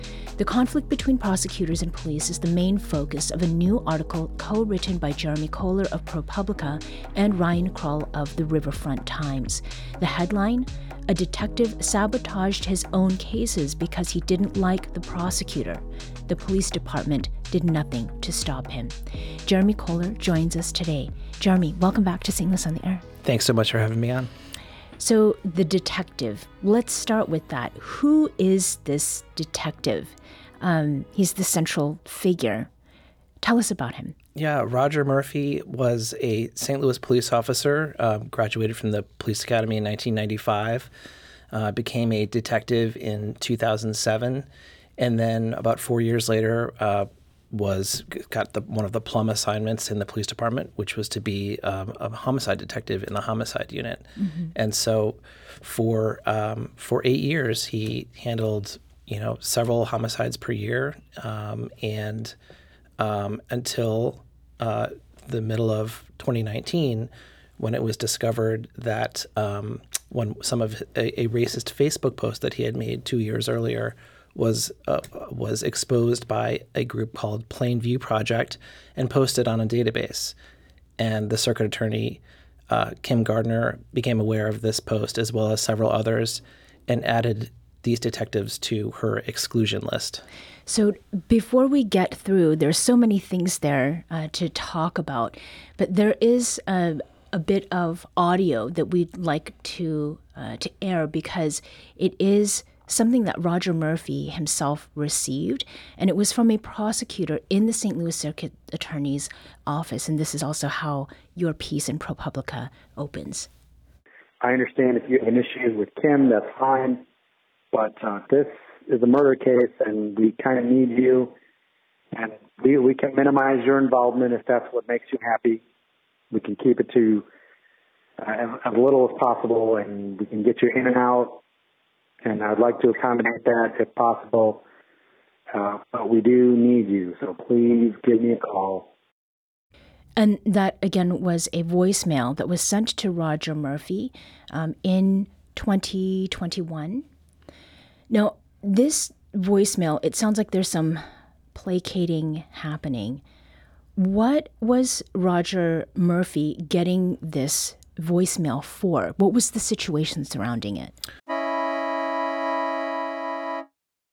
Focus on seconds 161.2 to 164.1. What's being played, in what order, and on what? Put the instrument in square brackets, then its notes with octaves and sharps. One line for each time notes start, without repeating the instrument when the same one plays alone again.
[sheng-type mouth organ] C#4 E4 D#5 B5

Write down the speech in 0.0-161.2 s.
The conflict between prosecutors and police is the main focus of a new article co written by Jeremy Kohler of ProPublica and Ryan Krull of the Riverfront Times. The headline A detective sabotaged his own cases because he didn't like the prosecutor. The police department did nothing to stop him. Jeremy Kohler joins us today. Jeremy, welcome back to. Louis on the Air. Thanks so much for having me on. So, the detective, let's start with that. Who is this detective? Um, he's the central figure. Tell us about him. Yeah, Roger Murphy was a St. Louis police officer, um, graduated from the police academy in 1995, uh, became a detective in 2007, and then about four years later, uh, was got the, one of the plum assignments in the police department, which was to be um, a homicide detective in the homicide unit. Mm-hmm. And so, for um, for eight years, he handled you know several homicides per year, um, and um, until uh, the middle of 2019, when it was discovered that um, when some of a, a racist Facebook post that he had made two years earlier was uh, was exposed by a group called Plainview Project and posted on a database. And the circuit attorney uh, Kim Gardner became aware of this post as well as several others, and added these detectives to her exclusion list. So before we get through, there's so many things there uh, to talk about, but there is a, a, bit of audio that we'd like to uh, to air because it is something that Roger Murphy himself received, and it was from a prosecutor in the St. Louis Circuit Attorney's office. And this is also how your piece in ProPublica opens. I understand if you have an issue with Kim, that's fine, but uh, this is a murder case, and we kind of need you. And we we can minimize your involvement if that's what makes you happy. We can keep it to uh, as, little as possible, and we can get you in and out and I'd like to accommodate that if possible. Uh, but we do need you, so please give me a call. And that again was a voicemail that was sent to Roger Murphy um, in 2021. Now, this voicemail, it sounds like there's some placating happening. What was Roger Murphy getting this voicemail for? What was the situation surrounding it?